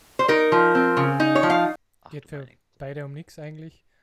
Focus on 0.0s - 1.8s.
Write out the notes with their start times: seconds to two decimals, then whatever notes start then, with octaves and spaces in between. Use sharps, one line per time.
0.19 C5
0.28 D#4 A#4
0.52 F3
0.75 C4
0.97 C#3
1.20 D#4
1.35 C#5
1.43 F3
1.50 F5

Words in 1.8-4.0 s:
Ach, Geht für beide um nichts eigentlich.